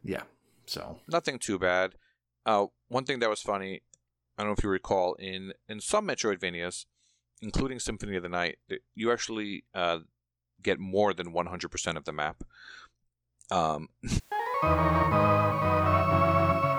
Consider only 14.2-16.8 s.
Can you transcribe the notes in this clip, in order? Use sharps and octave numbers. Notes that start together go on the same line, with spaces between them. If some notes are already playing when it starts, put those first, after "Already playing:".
G#4
A#4
B4
C#5
E2 D#3 B4 D#5
A#4 C#5
A#4 C#5
G#2 D#3 B4 D#5
B4
C#5
F#2 D#3 B4 D#5
C#5 E5
F#2 C#3 E3
C#3